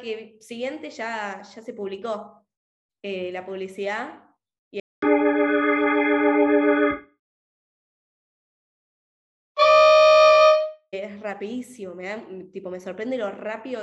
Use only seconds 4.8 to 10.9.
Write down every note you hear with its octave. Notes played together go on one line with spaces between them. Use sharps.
D4 G#4
D#5 D6